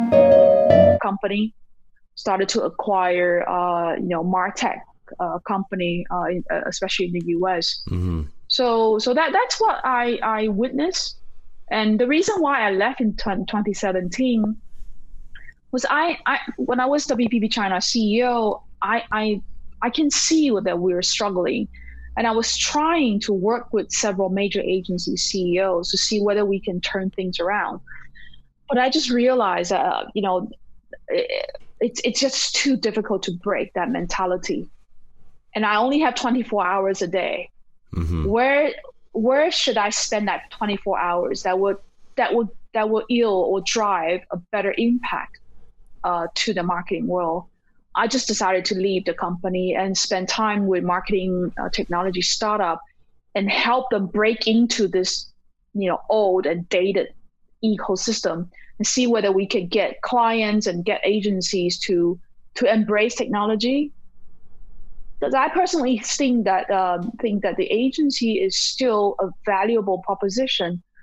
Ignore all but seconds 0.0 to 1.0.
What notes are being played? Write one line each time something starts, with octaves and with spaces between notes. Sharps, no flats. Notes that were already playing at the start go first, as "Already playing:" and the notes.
Already playing: A#3
C#5 D#5
G3 C#5 D#5
F#2 D5 E5